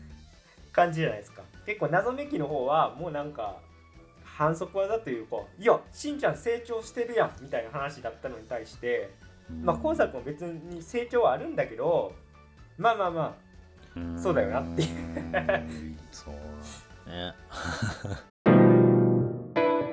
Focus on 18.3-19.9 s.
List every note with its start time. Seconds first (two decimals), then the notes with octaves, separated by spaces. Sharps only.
18.46 B2 D#3 F3 G3 A3
19.56 D4 E4 B4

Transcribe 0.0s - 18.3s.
感じじゃないですか。結構謎めきの方はもうなんか反則技というかいやしんちゃん成長してるやんみたいな話だったのに対してまあ今作も別に成長はあるんだけどまあまあまあそうだよなっていう。そうね。